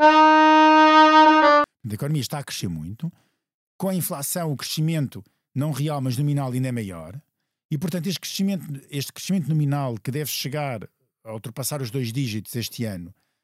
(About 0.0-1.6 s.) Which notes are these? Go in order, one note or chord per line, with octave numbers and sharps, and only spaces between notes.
D#4
D#4
D4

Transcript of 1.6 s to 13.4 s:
A economia está a crescer muito. Com a inflação, o crescimento não real, mas nominal ainda é maior. E, portanto, este crescimento, este crescimento nominal que deve chegar a ultrapassar os dois dígitos este ano